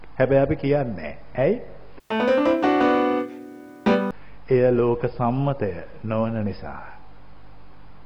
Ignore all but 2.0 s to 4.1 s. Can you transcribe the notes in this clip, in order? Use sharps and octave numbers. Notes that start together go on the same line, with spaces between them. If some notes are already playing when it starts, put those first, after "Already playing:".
A3
B3
C4
D4
C4 E4
D4 F#4
B3 D4
G3 B3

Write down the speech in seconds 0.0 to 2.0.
හැබැයි අපි කියන්නේ ඇයි?